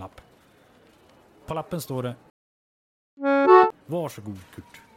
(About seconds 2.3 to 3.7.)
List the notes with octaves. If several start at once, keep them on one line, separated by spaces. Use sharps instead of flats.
C#4
F#4 A4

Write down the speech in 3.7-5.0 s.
Varsågod Kurt.